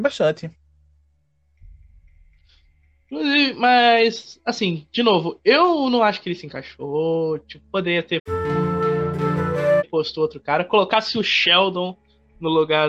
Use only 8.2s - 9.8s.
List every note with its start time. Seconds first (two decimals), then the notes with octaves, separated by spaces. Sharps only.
8.27 F2 A4
8.45 D3 F3
8.63 F2
8.82 D3 F3
9.00 F2
9.14 G4
9.18 D3 F3 A4
9.36 F2 B4
9.54 D3 F3 D5